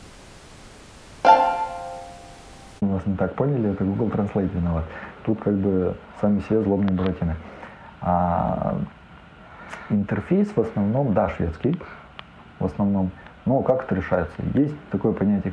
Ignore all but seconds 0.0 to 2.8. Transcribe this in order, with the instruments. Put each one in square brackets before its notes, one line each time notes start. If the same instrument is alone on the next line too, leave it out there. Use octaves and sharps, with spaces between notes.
[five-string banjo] C4 F5 A5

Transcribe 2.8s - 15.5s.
нас не так поняли, это Google Translate виноват. Тут как бы сами себе злобные буратины. А интерфейс в основном, да, шведский, в основном. Но как это решается? Есть такое понятие,